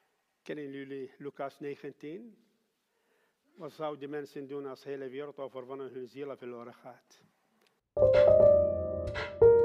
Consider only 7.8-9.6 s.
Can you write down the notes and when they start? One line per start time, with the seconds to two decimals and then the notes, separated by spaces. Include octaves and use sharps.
7.97 D5
8.02 C5
8.14 D5
8.27 D#5
8.40 D5
9.42 A#4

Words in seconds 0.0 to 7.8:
Kennen jullie Lucas 19? Wat zouden mensen doen als de hele wereld overwonnen hun ziel verloren gaat?